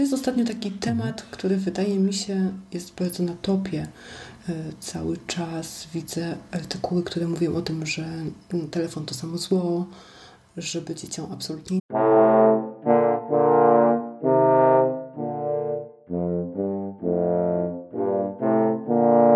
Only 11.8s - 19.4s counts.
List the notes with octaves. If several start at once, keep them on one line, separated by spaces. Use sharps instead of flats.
A2 C3
A#2 D3
A#2 D3
C3 D#3
A#2 D3
F2
G2
F2 A2
G2 A#2
A2 C3
A#2 D3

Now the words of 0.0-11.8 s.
jest ostatnio taki temat, który wydaje mi się jest bardzo na topie. E, cały czas widzę artykuły, które mówią o tym, że mm, telefon to samo zło, żeby dzieciom absolutnie